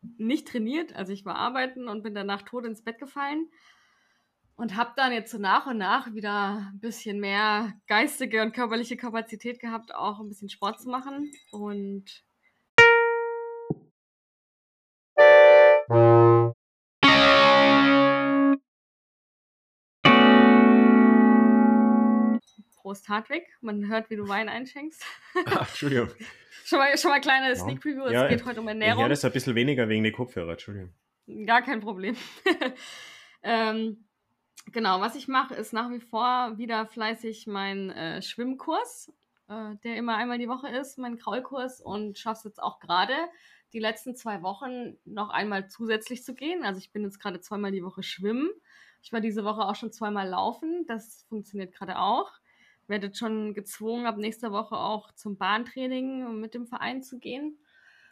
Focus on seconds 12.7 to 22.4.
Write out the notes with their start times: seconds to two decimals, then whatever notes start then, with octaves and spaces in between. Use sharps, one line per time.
12.78 A#4
15.18 F#4 A4 B4 C5 D5
15.90 A#2
17.04 C#4 D#5
20.05 A3 B3 C#4 F#4 D5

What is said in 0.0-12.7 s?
nicht trainiert, also ich war arbeiten und bin danach tot ins Bett gefallen und habe dann jetzt so nach und nach wieder ein bisschen mehr geistige und körperliche Kapazität gehabt, auch ein bisschen Sport zu machen und